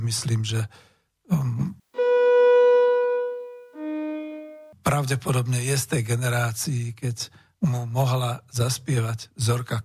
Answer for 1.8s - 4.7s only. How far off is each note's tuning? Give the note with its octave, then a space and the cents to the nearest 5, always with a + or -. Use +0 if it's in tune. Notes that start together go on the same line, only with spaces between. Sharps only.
B4 -15
D#4 -25